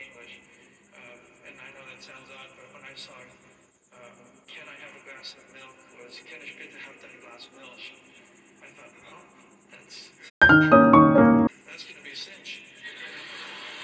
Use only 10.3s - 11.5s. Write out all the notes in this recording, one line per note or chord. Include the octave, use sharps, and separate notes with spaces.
G6
D#3 F6
A#3 C#4 D#6
D#3 C#6
A#3 C#4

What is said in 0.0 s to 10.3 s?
English. Um, and I know that sounds odd, but when I saw um, Can I have a glass of milk was Can ich bitte have ein Glas Milch? I thought, oh, that's,